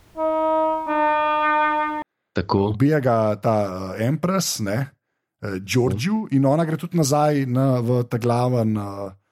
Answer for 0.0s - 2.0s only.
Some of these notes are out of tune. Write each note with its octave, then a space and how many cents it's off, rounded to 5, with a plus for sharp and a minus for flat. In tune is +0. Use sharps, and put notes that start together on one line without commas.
D#4 +25
D#4 -45